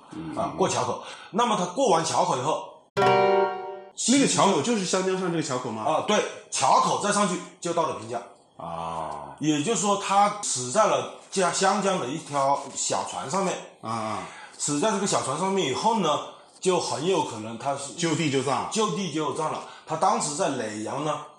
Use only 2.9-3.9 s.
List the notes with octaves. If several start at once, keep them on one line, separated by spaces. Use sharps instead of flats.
G3 F#4 A#4